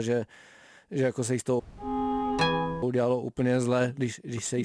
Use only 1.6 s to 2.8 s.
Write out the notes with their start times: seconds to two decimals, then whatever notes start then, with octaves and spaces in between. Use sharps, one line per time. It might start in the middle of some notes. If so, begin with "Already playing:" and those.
1.81 C4 G#4
2.39 E3 G#5